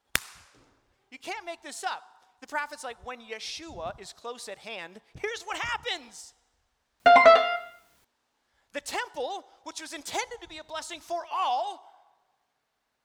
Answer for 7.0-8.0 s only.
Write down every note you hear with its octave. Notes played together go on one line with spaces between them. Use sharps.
F5
C6
E5
F5